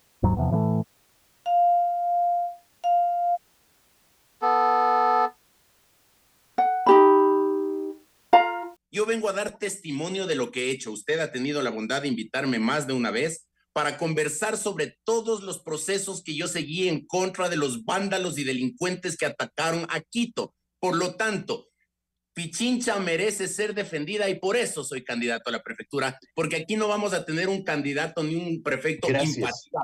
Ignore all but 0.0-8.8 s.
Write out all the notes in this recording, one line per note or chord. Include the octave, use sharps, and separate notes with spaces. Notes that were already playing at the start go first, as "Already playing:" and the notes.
F#1 D#2 G#2 F#3
E2 C3 F3
A2 E3 G3 A3
F5
F5
B3 A4
F#5
D#4 G4 B5
F4 F5 A#5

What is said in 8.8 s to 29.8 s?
Yo vengo a dar testimonio de lo que he hecho. Usted ha tenido la bondad de invitarme más de una vez para conversar sobre todos los procesos que yo seguí en contra de los vándalos y delincuentes que atacaron a Quito. Por lo tanto, Pichincha merece ser defendida y por eso soy candidato a la prefectura, porque aquí no vamos a tener un candidato ni un prefecto imparcial.